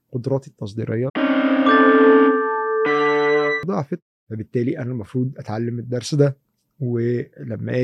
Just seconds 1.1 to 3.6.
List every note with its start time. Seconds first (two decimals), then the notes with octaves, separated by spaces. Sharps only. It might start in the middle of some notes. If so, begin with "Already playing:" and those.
1.17 C4 C#4 D#4
1.66 A4 D6 G6 A6
2.86 D3 A4 B6